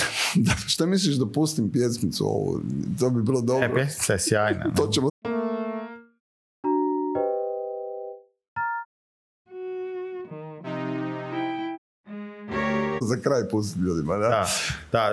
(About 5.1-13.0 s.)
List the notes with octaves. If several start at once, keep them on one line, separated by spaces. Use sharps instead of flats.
A3 A#3
D4 F#4 A#5
G4 B4 C5 D#5 G5
A#5 F6 A6
F#4
D#3
C3 F3 D#4
E4 G5
G#3
D2 G4 A#4 C#5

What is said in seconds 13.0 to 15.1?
za kraj pustiti ljudima. Da, da,